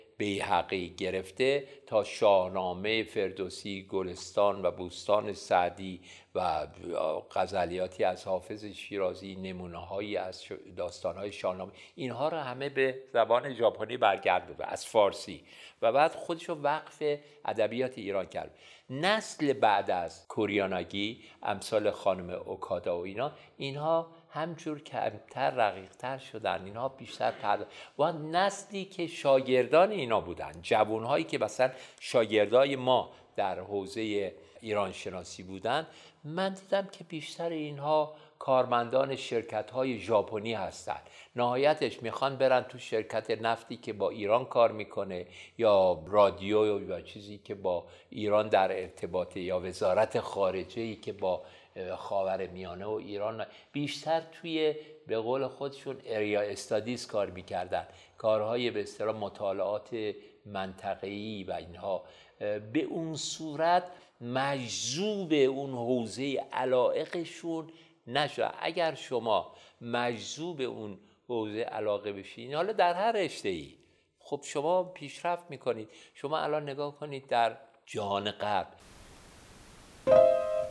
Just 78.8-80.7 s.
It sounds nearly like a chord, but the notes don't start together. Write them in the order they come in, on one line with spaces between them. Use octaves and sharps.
C5 D#5 E5